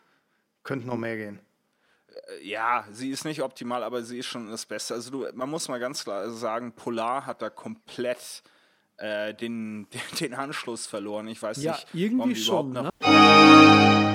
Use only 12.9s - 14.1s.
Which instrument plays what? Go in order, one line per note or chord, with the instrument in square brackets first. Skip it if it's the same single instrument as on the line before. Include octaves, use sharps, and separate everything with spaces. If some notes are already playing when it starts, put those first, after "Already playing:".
[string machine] G#2 D#5 [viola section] D#3 C#4 D#4 [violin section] F#5 G5 D#6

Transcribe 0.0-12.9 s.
könnte noch mehr gehen. Äh, ja, sie ist nicht optimal, aber sie ist schon das Beste. Also du, man muss mal ganz klar sagen, Polar hat da komplett äh, den, den Anschluss verloren. Ich weiß ja, nicht, warum die überhaupt noch ne?